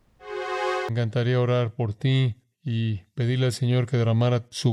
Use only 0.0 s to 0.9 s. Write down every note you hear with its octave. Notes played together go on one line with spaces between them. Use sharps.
F#4 G#4 C5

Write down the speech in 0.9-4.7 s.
encantaría orar por ti y pedirle al Señor que derramara su